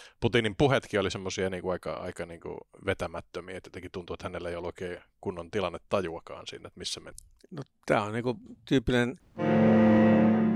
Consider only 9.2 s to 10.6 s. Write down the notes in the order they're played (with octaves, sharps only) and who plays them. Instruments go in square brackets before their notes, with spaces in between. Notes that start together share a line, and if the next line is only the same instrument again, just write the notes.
[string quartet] A2 [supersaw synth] D#3 F#3 [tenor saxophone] F3